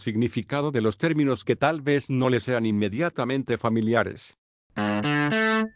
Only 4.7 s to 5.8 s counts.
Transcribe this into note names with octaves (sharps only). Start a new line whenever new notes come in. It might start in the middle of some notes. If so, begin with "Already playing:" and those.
G#2
D3
A3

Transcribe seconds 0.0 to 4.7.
significado de los términos que tal vez no le sean inmediatamente familiares.